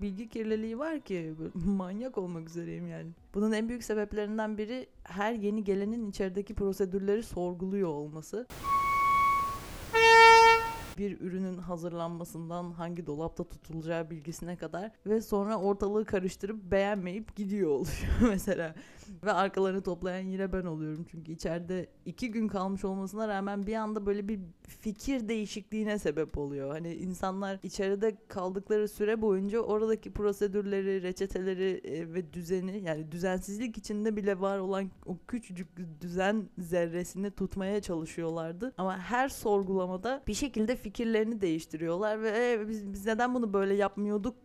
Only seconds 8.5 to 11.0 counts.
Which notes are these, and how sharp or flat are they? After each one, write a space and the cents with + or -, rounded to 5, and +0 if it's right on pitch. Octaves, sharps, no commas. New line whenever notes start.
C#6 +5
A#4 -45